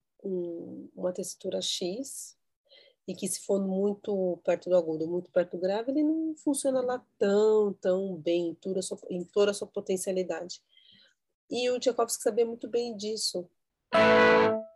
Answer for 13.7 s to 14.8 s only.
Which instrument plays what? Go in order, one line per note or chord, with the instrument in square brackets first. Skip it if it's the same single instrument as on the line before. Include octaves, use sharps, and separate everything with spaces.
[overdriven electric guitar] F#2 A2 [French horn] A3 [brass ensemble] B4 [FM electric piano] E5